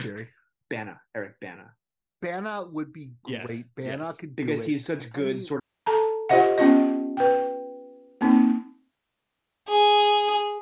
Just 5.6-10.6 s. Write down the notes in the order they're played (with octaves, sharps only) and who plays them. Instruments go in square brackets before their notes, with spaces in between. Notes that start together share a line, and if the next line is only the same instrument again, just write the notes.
[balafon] A4 A5 A#5
F4 G4 C5 D#5 E5 F#5
B3 C#4 F4 D#5
B4 G5
A#3 C4 D#4
[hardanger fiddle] G#4